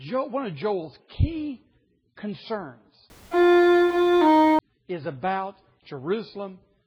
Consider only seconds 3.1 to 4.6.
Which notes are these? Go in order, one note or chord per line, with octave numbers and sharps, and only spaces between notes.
F4
F4
D#4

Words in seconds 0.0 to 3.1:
one of Joel's key concerns